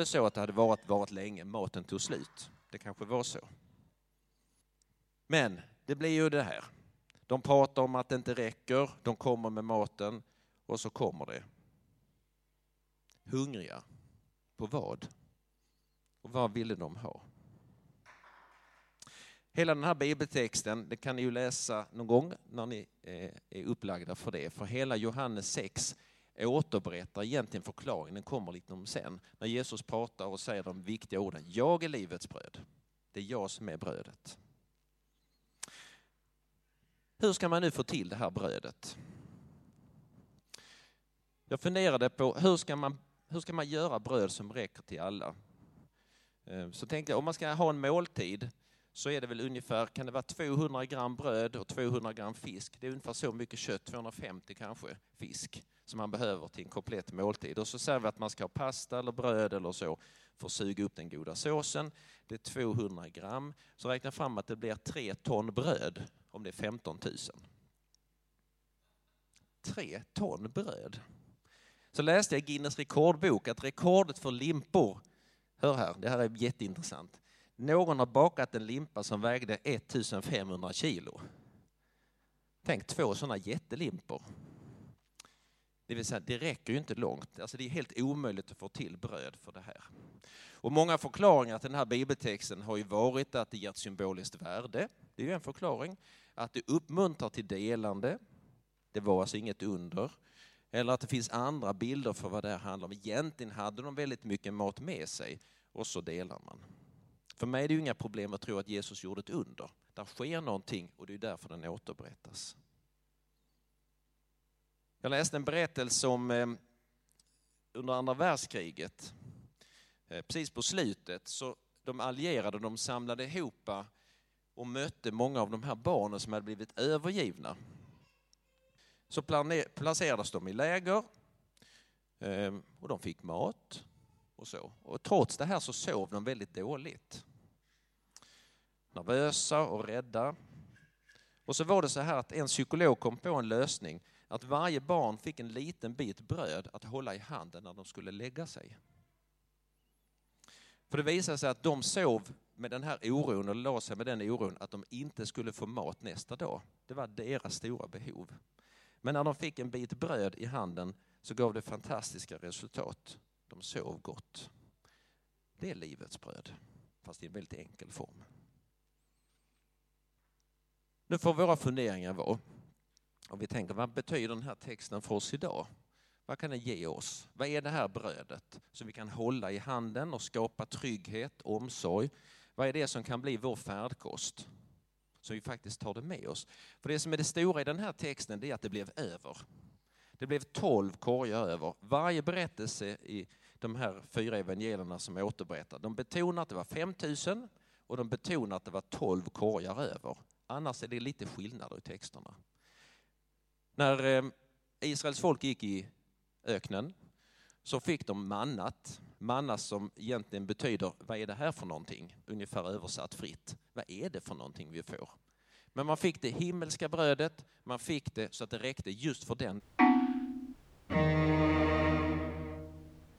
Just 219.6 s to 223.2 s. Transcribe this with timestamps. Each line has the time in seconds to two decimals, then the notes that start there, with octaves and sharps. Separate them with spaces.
219.79 B3 C4 D4 E4 F#5
220.89 E2 D#3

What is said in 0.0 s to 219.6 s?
det så att det hade varit, varit länge, maten tog slut. Det kanske var så. Men det blir ju det här. De pratar om att det inte räcker, de kommer med maten och så kommer det. hungriga. På vad? Och vad ville de ha? Hela den här bibeltexten det kan ni ju läsa någon gång när ni eh, är upplagda för det. För hela Johannes 6 återberättar egentligen förklaringen, den kommer lite om sen. När Jesus pratar och säger de viktiga orden, jag är livets bröd. Det är jag som är brödet. Hur ska man nu få till det här brödet? Jag funderade på hur ska man, hur ska man göra bröd som räcker till alla? Eh, så tänkte jag, om man ska ha en måltid så är det väl ungefär, kan det vara 200 gram bröd och 200 gram fisk. Det är ungefär så mycket kött, 250 kanske, fisk som man behöver till en komplett måltid. Och så säger vi att man ska ha pasta eller bröd eller så för att suga upp den goda såsen. Det är 200 gram. Så räkna fram att det blir 3 ton bröd om det är 15 000. 3 ton bröd. Så läste jag i Guinness rekordbok att rekordet för limpor, hör här, det här är jätteintressant. Någon har bakat en limpa som vägde 1500 kilo. Tänk två sådana jättelimpor. Det vill säga, det räcker ju inte långt. Alltså det är helt omöjligt att få till bröd för det här. Och många förklaringar till den här bibeltexten har ju varit att det ger ett symboliskt värde. Det är ju en förklaring. Att det uppmuntrar till delande. Det var alltså inget under. Eller att det finns andra bilder för vad det här handlar om. Egentligen hade de väldigt mycket mat med sig och så delar man. För mig är det ju inga problem att tro att Jesus gjorde ett under. Där sker någonting och det är därför den återberättas. Jag läste en berättelse om eh, under andra världskriget, eh, precis på slutet, så de allierade de samlade ihop eh, och mötte många av de här barnen som hade blivit övergivna. Så placerades de i läger och de fick mat och så. Och trots det här så sov de väldigt dåligt. Nervösa och rädda. Och så var det så här att en psykolog kom på en lösning att varje barn fick en liten bit bröd att hålla i handen när de skulle lägga sig. För det visade sig att de sov med den här oron och la sig med den oron att de inte skulle få mat nästa dag. Det var deras stora behov. Men när de fick en bit bröd i handen så gav det fantastiska resultat. De sov gott. Det är livets bröd, fast i en väldigt enkel form. Nu får våra funderingar vara, och vi tänker vad betyder den här texten för oss idag? Vad kan den ge oss? Vad är det här brödet som vi kan hålla i handen och skapa trygghet, omsorg? Vad är det som kan bli vår färdkost? Så vi faktiskt tar det med oss. För det som är det stora i den här texten det är att det blev över. Det blev tolv korgar över. Varje berättelse i de här fyra evangelierna som är återberättade, de betonar att det var 5000 och de betonar att det var tolv korgar över. Annars är det lite skillnader i texterna. När eh, Israels folk gick i öknen så fick de mannat. Manna som egentligen betyder, vad är det här för någonting? Ungefär översatt fritt. Vad är det för någonting vi får? Men man fick det himmelska brödet, man fick det så att det räckte just för den